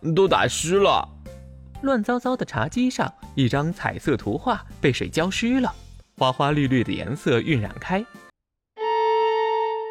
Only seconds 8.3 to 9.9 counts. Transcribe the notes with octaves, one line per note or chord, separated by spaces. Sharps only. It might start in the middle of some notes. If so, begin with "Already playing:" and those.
A4 A#5